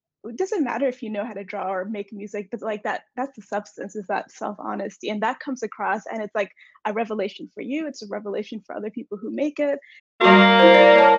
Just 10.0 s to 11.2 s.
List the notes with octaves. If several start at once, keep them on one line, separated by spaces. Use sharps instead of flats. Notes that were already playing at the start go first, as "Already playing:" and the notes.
G3 A#3 F#4 A#4
E4 C5
D5
C#5 A5